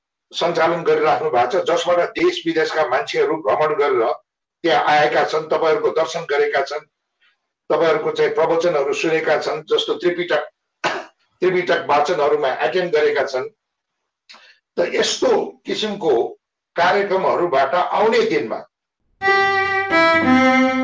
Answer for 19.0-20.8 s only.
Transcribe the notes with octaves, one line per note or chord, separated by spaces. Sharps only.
G4
E4
C4